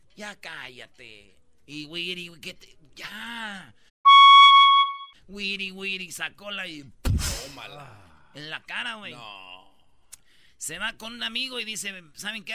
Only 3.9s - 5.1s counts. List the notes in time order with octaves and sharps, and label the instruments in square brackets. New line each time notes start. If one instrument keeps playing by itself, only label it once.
[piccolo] C#6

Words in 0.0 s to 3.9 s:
ya cállate. Y Wiri, ¿qué te, ya.